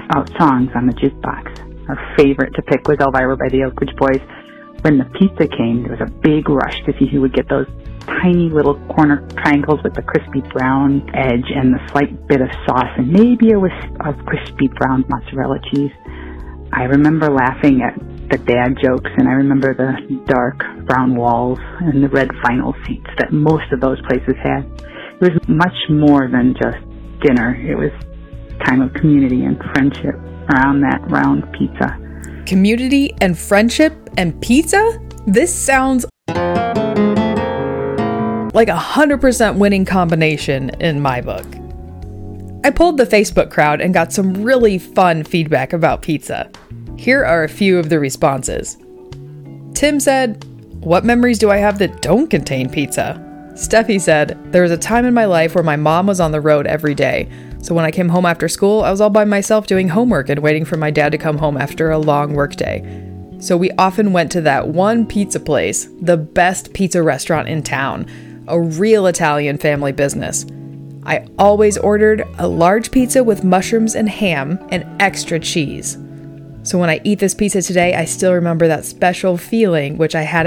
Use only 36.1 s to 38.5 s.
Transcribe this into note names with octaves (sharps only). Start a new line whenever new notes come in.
E3
F2 F3
F2 A#3
C#3 A3
F3 G#3
F2 A3
F2 A#3
C#3
C#3
A2 A#3
A2